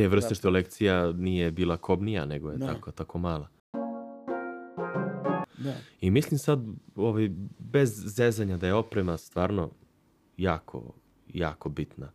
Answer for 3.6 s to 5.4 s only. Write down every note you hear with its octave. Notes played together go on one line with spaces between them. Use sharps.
A#3 C#4
C4 F4 A#4
F3 G#4 A#4 C5
C#3 E3 F#3 G3 C5
E3 F#3 C#4 D4 G#4 C#5